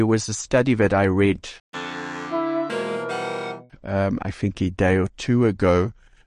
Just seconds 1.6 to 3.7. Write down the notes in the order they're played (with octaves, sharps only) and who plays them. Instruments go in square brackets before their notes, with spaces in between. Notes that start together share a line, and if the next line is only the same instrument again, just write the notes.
[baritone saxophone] F2 [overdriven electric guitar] D3
[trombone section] E4 [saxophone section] E5
[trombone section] B2 [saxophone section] E3 F3 A#4 [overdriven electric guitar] G#3 [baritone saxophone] A#3
[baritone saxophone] G3 [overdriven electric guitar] F5 F#5